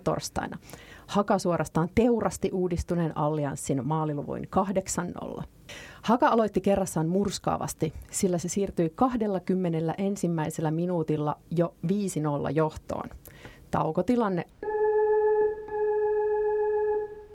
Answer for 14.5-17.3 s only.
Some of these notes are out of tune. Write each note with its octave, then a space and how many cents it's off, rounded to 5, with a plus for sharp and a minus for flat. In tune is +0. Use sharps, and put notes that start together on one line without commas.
G#4 +45
G#4 +30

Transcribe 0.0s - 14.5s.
torstaina. Haka suorastaan teurasti uudistuneen allianssin maaliluvuin 8-0. Haka aloitti kerrassaan murskaavasti, sillä se siirtyi 20 ensimmäisellä minuutilla jo 5-0 johtoon. Taukotilanne